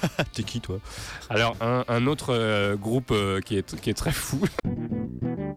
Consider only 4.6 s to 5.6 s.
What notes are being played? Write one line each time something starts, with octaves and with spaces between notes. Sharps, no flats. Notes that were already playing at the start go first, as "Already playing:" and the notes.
F1 F#2 A#2 B3
A#2 D#3
F1 D2 A2 B3
B1
B2 E3 G#3 B3
D2 D3 G3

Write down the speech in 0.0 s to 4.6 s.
T'es qui, toi? Alors, un, un autre euh, groupe euh, qui, est, qui est très fou,